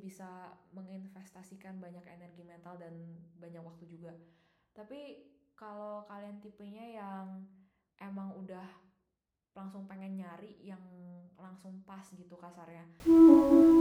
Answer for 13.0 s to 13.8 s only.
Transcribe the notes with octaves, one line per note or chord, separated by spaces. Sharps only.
E4
C#4
E4